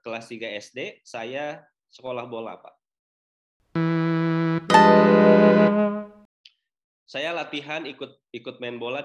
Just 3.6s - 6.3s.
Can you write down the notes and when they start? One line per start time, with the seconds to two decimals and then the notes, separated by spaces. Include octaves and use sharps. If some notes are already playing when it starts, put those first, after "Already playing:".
3.75 E3
4.70 G2 F3 G#3 B4 D#5 A5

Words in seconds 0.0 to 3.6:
kelas 3 SD saya sekolah bola pak.